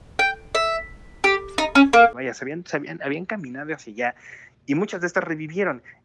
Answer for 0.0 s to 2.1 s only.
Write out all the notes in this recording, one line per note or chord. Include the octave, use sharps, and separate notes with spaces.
G5
E5
G4
D#4
C#4
A#3